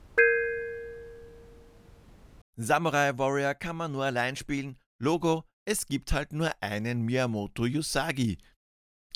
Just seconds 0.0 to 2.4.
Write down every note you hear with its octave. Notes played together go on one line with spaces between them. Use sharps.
A#4 G6 G#6 C7 D#7